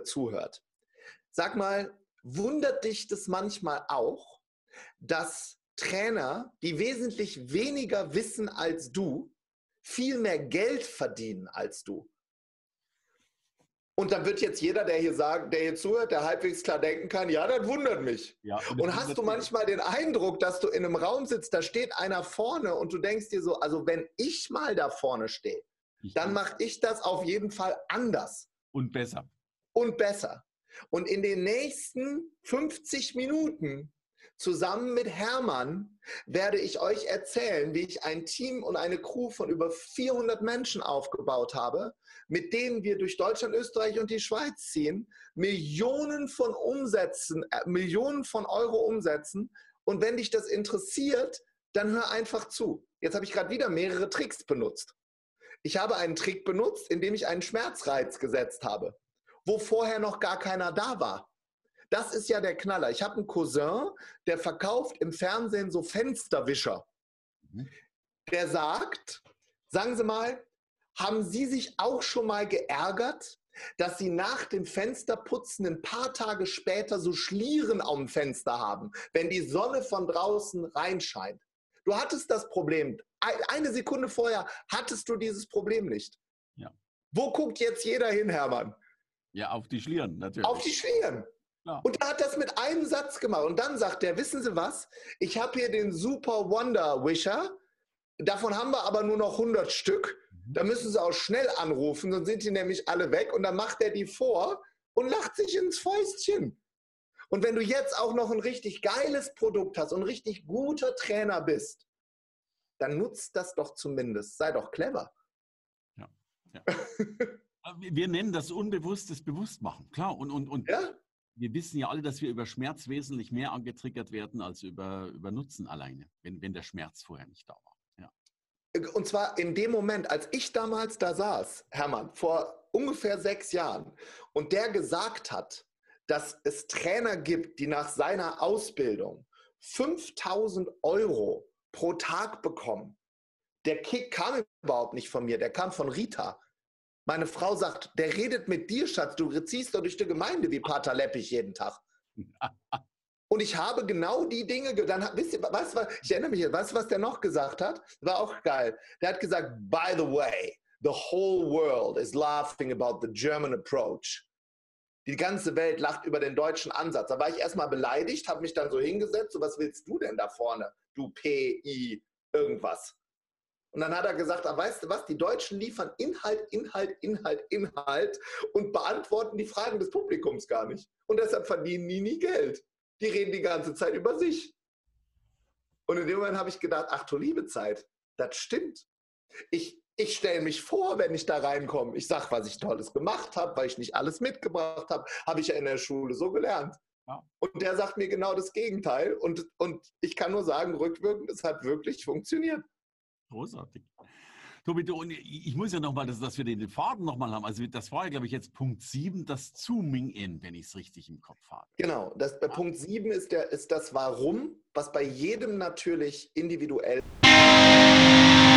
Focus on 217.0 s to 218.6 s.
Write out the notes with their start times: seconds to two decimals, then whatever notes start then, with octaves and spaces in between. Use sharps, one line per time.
217.24 C4 D#4